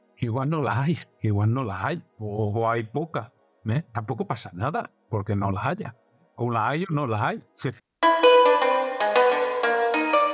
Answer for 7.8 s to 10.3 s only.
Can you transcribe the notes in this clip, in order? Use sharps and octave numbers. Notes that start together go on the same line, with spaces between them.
E4
B4
D4
C4
G#3
B3
D3
A#3
D#4
D5